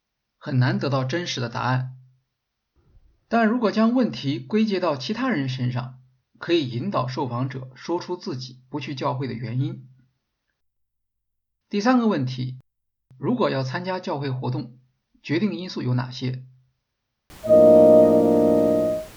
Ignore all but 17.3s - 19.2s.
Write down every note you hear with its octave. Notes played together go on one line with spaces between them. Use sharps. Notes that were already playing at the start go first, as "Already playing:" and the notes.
A2 F3 A#3 D4 D#5
D#5